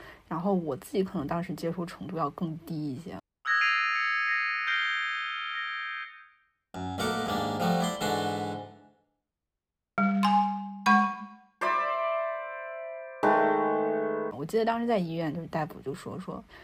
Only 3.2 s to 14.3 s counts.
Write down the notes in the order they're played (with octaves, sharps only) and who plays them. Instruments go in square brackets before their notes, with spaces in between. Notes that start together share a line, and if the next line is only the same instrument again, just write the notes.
[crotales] D#6 E6 F#6 G#6 A#6
A6 C7 D7 D#7 F7
C#7
A#6 C7
F6 G6 A#6 C7 D7 G7
A#6
[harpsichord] F#2
B1 A#2 A3 A#4 F#5 D6
D#2 G#2 A#3 D4
F3 G3 A3 F#4
E4 D5 C6
G#2 D3 E3 D4 F#4 C6
[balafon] G3
G#5 C6
G#3 F#5 B5 C#6
[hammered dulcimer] C5 D5 E5 B5
D#3 G#3 A3 B4